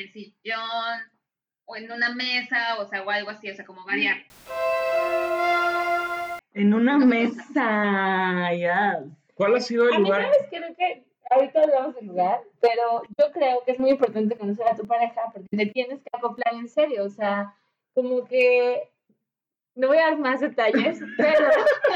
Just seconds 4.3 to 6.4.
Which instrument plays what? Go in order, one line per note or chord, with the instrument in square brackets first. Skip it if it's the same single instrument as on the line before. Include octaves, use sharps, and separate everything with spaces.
[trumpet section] C5 [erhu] E5
[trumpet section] F4
[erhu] F5
F5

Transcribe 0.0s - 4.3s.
el sillón o en una mesa, o sea, o algo así, o sea, como variar.